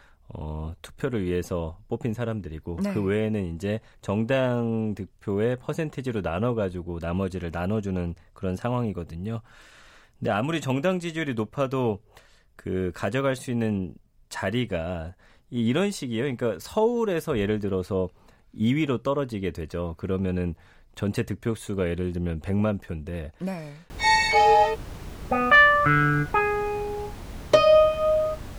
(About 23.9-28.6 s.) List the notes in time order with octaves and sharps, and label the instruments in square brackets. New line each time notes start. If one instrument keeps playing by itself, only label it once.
[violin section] A5 A#6 C#7
[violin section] A4 D#5 [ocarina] G#5
[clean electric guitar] B3
D5
D3
G#4
[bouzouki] D#5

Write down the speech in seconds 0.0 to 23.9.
어, 투표를 위해서 뽑힌 사람들이고 네. 그 외에는 이제 정당 득표의 퍼센티지로 나눠 가지고 나머지를 나눠 주는 그런 상황이거든요. 근데 아무리 정당 지지율이 높아도 그 가져갈 수 있는 자리가 이 이런 식이에요. 그러니까 서울에서 예를 들어서 2위로 떨어지게 되죠. 그러면은 전체 득표수가 예를 들면 100만 표인데 네.